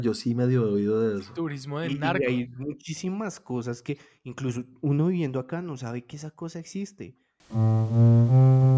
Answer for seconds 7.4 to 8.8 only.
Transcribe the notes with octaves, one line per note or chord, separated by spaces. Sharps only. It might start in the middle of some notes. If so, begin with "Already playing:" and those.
A2
A#2
C3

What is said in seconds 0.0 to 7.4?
Yo sí medio he oído de eso. Turismo de Y, y hay muchísimas cosas que incluso uno viviendo acá no sabe que esa cosa existe.